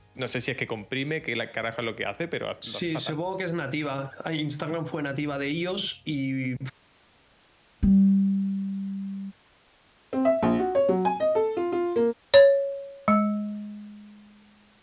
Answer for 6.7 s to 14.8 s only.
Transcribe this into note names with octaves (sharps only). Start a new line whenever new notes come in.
G3
C4
E5
A#1
F#4
C#5
F#3
G#5
D#5
A4
F4
F4
A#3
C#5
G#3